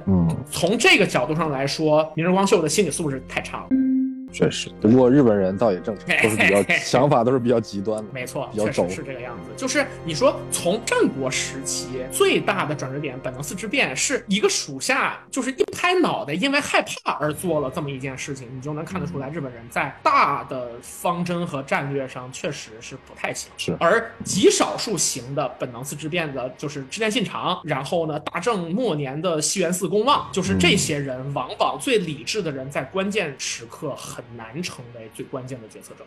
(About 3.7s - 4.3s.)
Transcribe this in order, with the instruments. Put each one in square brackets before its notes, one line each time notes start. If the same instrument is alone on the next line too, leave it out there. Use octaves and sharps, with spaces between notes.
[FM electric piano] C4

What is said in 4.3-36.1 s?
确实，不过日本人倒也正常，都是比较想法都是比较极端的。没错，比较确实是这个样子。就是你说从战国时期最大的转折点，本能寺之变是一个属下就是一拍脑袋，因为害怕而做了这么一件事情，你就能看得出来，日本人在大的方针和战略上确实是不太行。是而极少数行的本能寺之变的，就是织田信长，然后呢，大正末年的西园寺公望，就是这些人，往往最理智的人，在关键时刻很难成为最关键的决策者。